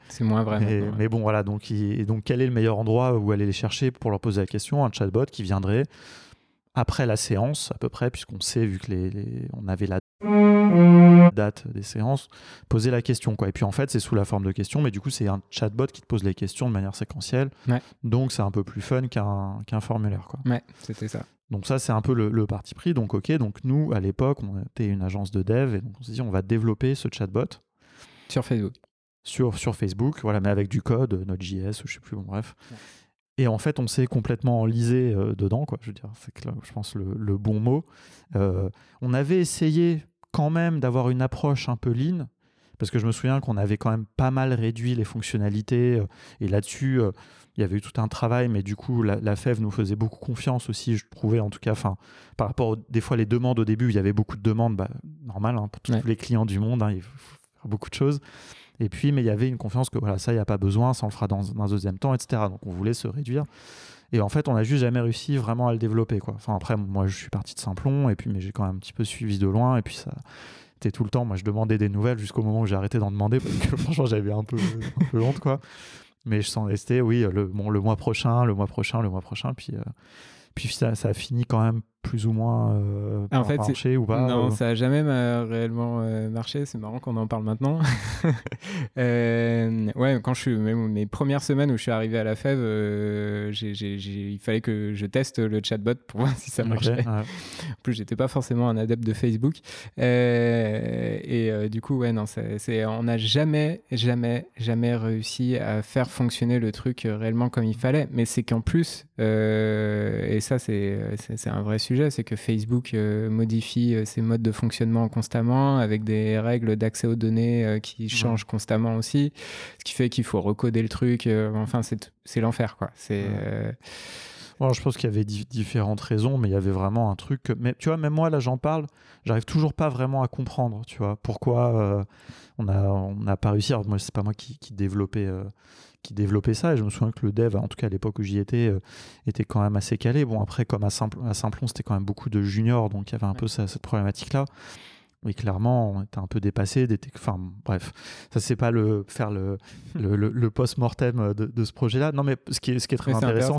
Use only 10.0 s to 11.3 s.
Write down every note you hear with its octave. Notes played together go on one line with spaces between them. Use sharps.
G#3
F3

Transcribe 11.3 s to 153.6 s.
date des séances, poser la question. Quoi. Et puis, en fait, c'est sous la forme de questions, mais du coup, c'est un chatbot qui te pose les questions de manière séquentielle. Ouais. Donc, c'est un peu plus fun qu'un qu'un formulaire. Quoi. Ouais, c'était ça. Donc ça, c'est un peu le, le parti pris. Donc ok, donc nous, à l'époque, on était une agence de dev et donc on s'est dit, on va développer ce chatbot Sur Facebook. sur, sur Facebook, voilà, mais avec du code, Node.js ou je sais plus, bon, bref. Ouais. Et en fait, on s'est complètement enlisé euh, dedans, quoi. Je veux dire, c'est je pense le, le bon mot. Euh, on avait essayé quand même d'avoir une approche un peu lean, parce que je me souviens qu'on avait quand même pas mal réduit les fonctionnalités. euh, et là-dessus, il y avait eu tout un travail, mais du coup, la, la FEV nous faisait beaucoup confiance aussi, je trouvais, en tout cas, enfin, par rapport aux, des fois les demandes au début, il y avait beaucoup de demandes, bah, normal, hein, pour tous Ouais. les clients du monde, hein, il faut faire beaucoup de choses. Et puis, mais il y avait une confiance que voilà, ça, il n'y a pas besoin, ça on le fera dans, un deuxième temps, etc. Donc on voulait se réduire. Et en fait, on n'a juste jamais réussi vraiment à le développer. Quoi. Enfin, après, moi, je suis parti de Simplon, et puis, mais j'ai quand même un petit peu suivi de loin, et puis ça. C'était tout le temps, moi je demandais des nouvelles jusqu'au moment où j'ai arrêté d'en demander parce que franchement j'avais un peu, un peu honte quoi. Mais je s'en restais, oui, le, bon, le mois prochain, le mois prochain, le mois prochain, puis, euh, puis ça, ça a fini quand même plus ou moins euh, Ah, en fait, marcher ou pas. non, euh. ça a jamais euh, réellement euh, marché. C'est marrant qu'on en parle maintenant. Euh, ouais, quand je suis mes, mes premières semaines où je suis arrivé à la FEV, j'ai- j'ai- j'ai- il fallait que je teste le chatbot pour voir si ça marchait. ouais. En plus, j'étais pas forcément un adepte de Facebook. Et du coup, ouais, non, c'est, c'est- on n'a jamais, jamais, jamais réussi à faire fonctionner le truc réellement comme il fallait. Mais c'est qu'en plus, et ça, c'est, c'est, c'est un vrai sujet, c'est que Facebook euh, modifie euh, ses modes de fonctionnement constamment avec des règles d'accès aux données euh, qui changent constamment aussi. Ce qui fait qu'il faut recoder le truc. enfin, c'est, c'est l'enfer, quoi. C'est, Ouais. Je pense qu'il y avait di- différentes raisons, mais il y avait vraiment un truc. que- Mais tu vois, même moi, là, j'en parle, j'arrive toujours pas vraiment à comprendre, tu vois, pourquoi euh, on a on n'a pas réussi. Alors, moi, c'est pas moi qui, qui développais. euh, qui développait ça et je me souviens que le dev en tout cas à l'époque où j'y étais euh, était quand même assez calé bon après comme à, Simplon, à Simplon c'était quand même beaucoup de juniors donc il y avait un peu cette problématique là mais clairement on était un peu dépassé d'été- enfin bref ça c'est pas le faire le le, le- le post-mortem de, de ce projet là non mais ce qui est, ce qui est très Mais intéressant intéressant.